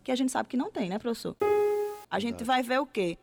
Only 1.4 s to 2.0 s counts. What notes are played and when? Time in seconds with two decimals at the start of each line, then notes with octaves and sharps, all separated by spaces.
1.41 G#4